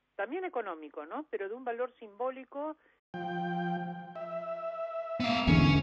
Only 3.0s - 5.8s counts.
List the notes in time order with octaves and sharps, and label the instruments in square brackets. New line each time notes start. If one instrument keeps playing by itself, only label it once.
[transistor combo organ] F3 G5
E5
[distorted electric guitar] B3 F5
[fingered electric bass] E2 D3 [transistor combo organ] G#2 E3 [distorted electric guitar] C#4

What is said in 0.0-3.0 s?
también económico, ¿no? Pero de un valor simbólico